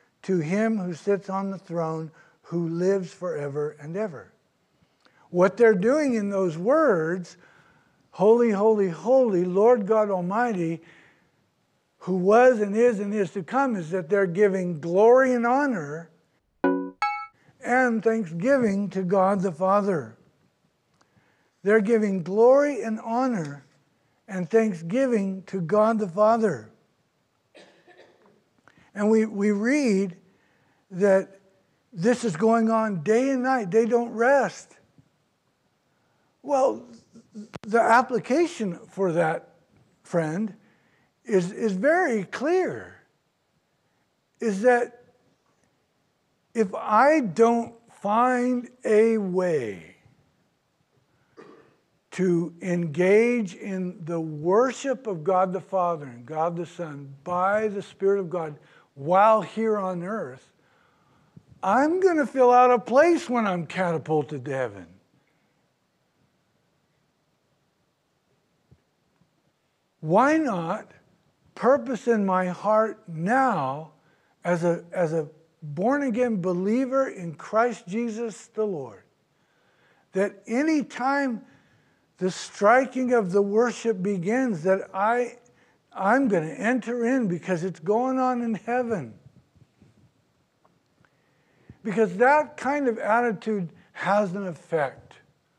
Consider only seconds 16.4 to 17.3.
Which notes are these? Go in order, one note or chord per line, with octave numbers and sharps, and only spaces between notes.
F#3 C#4 B4
G#5 E6 C#7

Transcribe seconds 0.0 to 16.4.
to him who sits on the throne, who lives forever and ever. What they're doing in those words, holy, holy, holy, Lord God Almighty, who was and is and is to come, is that they're giving glory and honor